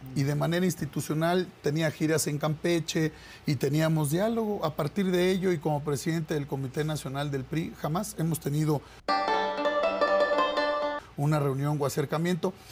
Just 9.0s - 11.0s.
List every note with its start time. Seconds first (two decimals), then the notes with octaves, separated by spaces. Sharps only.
9.08 D4 G4
9.28 A4
9.34 G3
9.57 D4
9.65 D5
9.83 G3 E5
10.01 D5
10.07 G3
10.20 D5
10.33 D4
10.38 C5
10.57 D4 D5
10.82 D4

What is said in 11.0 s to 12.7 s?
una reunión o acercamiento,